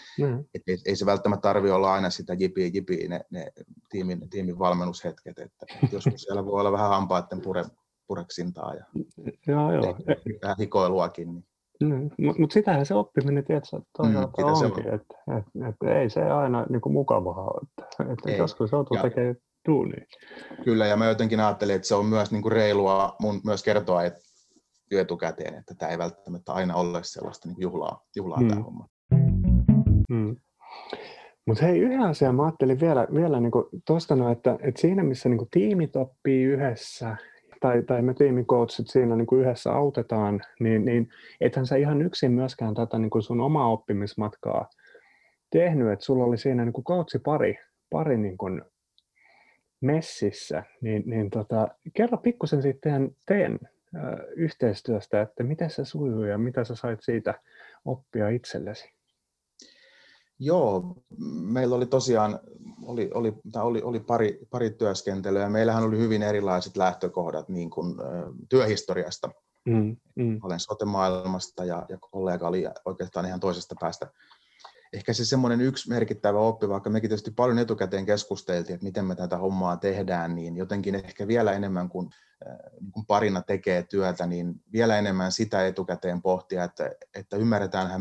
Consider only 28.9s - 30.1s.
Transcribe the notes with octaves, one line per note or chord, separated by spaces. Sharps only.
C3 E3
F#1
A#1 F#3
C#3 G#3 A3 B3
G#1 E2 G#2